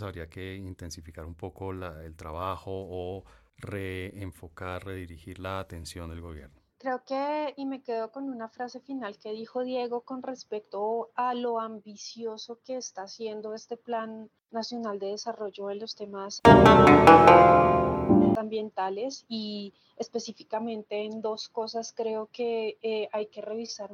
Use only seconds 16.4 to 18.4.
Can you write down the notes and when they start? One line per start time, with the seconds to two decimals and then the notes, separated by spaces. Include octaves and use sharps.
16.45 E1 D2 C3 G3 A#3
16.66 A3
16.87 D3
17.07 E3
17.27 F3
18.09 A2 G3 D4 F4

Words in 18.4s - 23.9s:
ambientales y específicamente en dos cosas creo que eh, hay que revisar